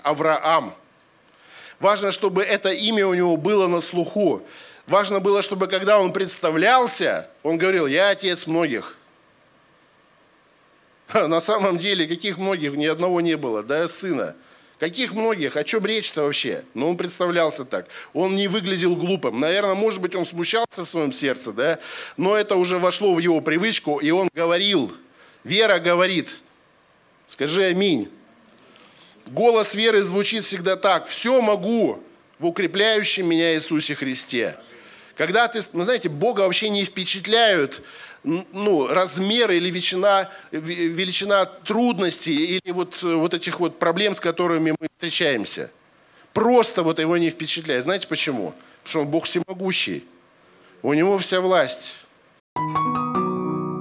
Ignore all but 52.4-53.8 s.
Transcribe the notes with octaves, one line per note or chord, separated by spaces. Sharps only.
D#3 B5
C#6
B3
D#6
F#3 D6
D#3